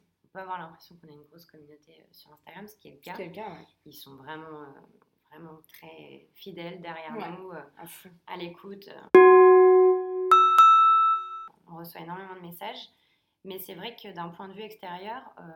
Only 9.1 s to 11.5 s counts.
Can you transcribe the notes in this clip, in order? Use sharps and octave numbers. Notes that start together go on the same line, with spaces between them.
F#4
E6
E6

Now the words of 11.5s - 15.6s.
on reçoit énormément de messages. Mais c'est vrai que d'un point de vue extérieur,